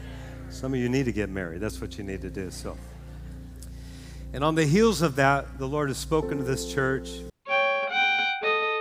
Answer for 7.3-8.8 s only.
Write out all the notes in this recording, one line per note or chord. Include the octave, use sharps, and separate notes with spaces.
C#5 G5
F#5 G5
A4 D#5